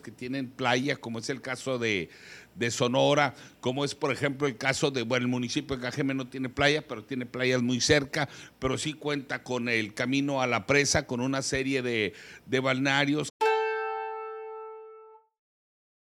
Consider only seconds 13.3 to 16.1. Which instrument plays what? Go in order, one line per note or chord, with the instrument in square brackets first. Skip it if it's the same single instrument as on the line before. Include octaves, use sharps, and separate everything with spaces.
[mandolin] A4 G5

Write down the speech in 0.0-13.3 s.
que tienen playa, como es el caso de, Sonora, como es por ejemplo el caso de, bueno, el municipio de Cajeme no tiene playa, pero tiene playas muy cerca, pero sí cuenta con el camino a la presa, con una serie de, de balnearios